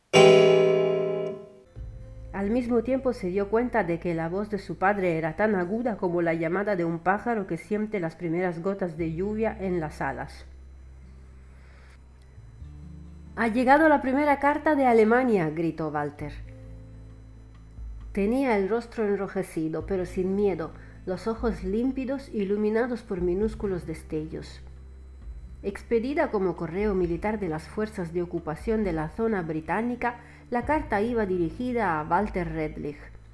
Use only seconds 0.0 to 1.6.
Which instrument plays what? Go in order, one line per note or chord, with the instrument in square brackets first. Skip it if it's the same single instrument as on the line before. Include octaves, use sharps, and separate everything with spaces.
[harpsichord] A1 E3 G#3 G5